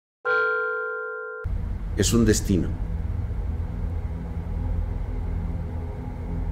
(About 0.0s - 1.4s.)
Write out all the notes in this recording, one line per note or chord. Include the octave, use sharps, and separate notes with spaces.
A4 B4 G5 C6 F6 G6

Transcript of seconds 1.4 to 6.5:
es un destino.